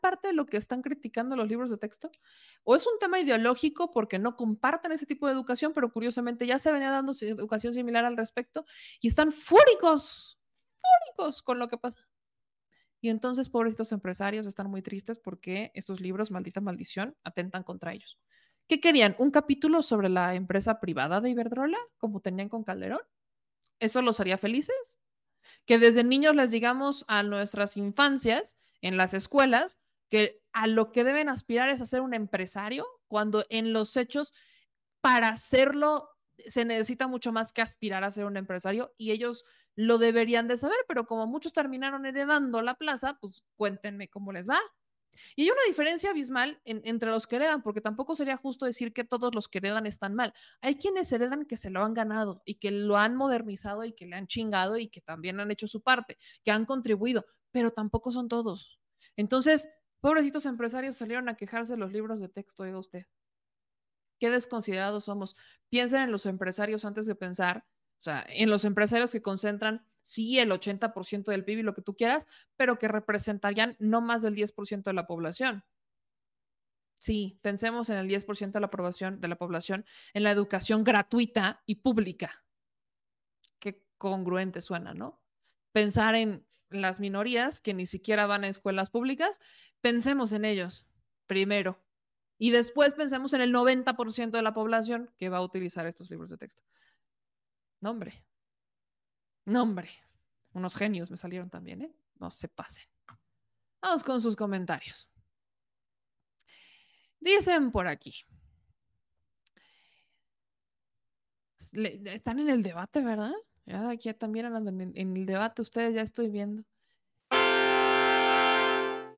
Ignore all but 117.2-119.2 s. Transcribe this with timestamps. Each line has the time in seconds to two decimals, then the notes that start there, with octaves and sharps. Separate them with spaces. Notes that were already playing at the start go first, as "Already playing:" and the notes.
117.32 C3 C4 F4 G4 A4